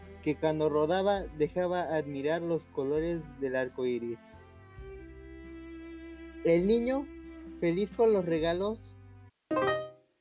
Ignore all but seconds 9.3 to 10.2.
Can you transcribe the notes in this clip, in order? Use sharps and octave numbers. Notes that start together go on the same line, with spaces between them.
D#4
C5
G4
D#5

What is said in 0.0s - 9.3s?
que cuando rodaba dejaba admirar los colores del arco iris. El niño, feliz con los regalos,